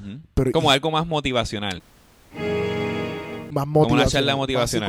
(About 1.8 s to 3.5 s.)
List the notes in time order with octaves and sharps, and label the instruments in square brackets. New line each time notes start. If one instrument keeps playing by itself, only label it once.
[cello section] F#2 A#2 D#3 E3 G#4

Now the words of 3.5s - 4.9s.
Más motivacional. Como una charla motivacional.